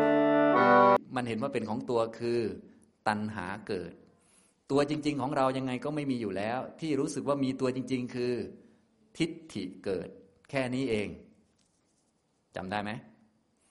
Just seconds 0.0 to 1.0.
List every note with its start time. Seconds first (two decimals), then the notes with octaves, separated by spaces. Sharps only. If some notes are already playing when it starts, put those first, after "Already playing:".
Already playing: D3 A3 D4
0.53 B2 G3 B3 F#4